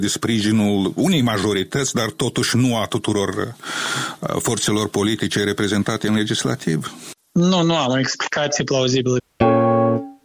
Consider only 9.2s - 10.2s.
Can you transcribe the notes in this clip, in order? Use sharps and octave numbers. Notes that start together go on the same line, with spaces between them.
A#2 C#4 A4 C#5 G5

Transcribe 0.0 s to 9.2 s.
de sprijinul unei majorități, dar totuși nu a tuturor uh, forțelor politice reprezentate în legislativ? Nu, nu am o explicație plauzibilă